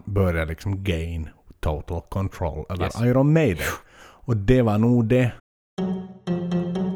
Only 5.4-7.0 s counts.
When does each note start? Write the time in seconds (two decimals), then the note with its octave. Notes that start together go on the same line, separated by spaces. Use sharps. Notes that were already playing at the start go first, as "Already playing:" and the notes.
5.78 F#3
6.27 F3
6.52 F3
6.75 F#3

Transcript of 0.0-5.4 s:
började liksom gain total control över yes. Iron Maiden. Och det var nog det